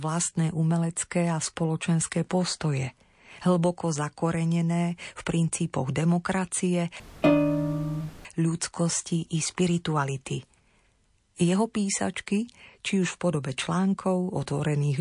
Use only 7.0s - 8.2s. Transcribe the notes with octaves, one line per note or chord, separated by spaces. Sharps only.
D#3 D4 D#5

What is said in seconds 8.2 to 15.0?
ľudskosti i spirituality, jeho písačky, či už v podobe článkov, otvorených